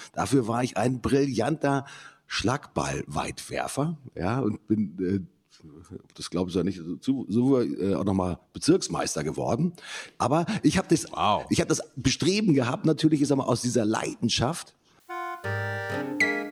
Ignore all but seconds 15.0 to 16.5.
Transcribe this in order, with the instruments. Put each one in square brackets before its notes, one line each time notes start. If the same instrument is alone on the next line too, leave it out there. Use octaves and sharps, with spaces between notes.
[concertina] F4 F#5
[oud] G#2 [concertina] G4 A#4 D5
[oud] C#3 C4 D4
[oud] G#3 [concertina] A#3 A#4 G#5 [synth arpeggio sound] B6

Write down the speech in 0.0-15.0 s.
Dafür war ich ein brillanter Schlagballweitwerfer, ja, und bin äh, das glaube ich ja nicht, so, so äh, auch nochmal Bezirksmeister geworden. Aber ich habe das, wow. ich habe das Bestreben gehabt, natürlich ist aber aus dieser Leidenschaft,